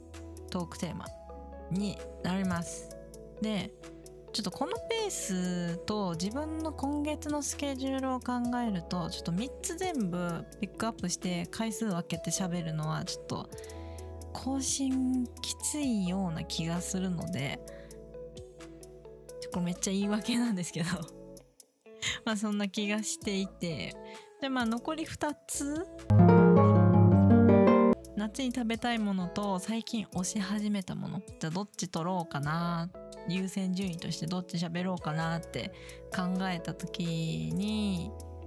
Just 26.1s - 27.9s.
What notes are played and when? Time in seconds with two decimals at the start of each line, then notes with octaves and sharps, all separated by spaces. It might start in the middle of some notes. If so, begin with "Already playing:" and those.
Already playing: G#2
26.19 F3
26.29 A#4
26.37 G#3
26.56 G#2 C#5
26.75 F3
26.93 G#2
27.12 G2
27.30 A#3
27.49 G3
27.67 A#3 C5